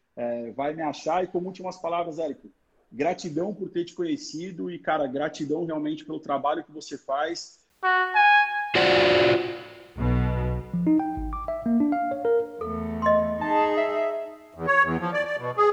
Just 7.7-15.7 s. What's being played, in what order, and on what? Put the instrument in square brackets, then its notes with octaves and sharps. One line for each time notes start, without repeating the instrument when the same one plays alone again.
[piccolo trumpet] F#4
G#5
[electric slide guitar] F4 F#4 C5 D5 F#5
[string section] B1 B2
[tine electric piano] F3
D#4
G5
G#1
D6
E5
A#3
D4
F5
C#5
A#4
[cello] E2 A3 [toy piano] A4
[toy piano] D#5 C6
[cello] D#4 G#4 [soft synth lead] A5
[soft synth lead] E5
[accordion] E2
C#5
E2
F3
D5
D5
B2
G#4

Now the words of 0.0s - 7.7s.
é, vai me achar. E como últimas palavras, Érico, gratidão por ter te conhecido e, cara, gratidão realmente pelo trabalho que você faz.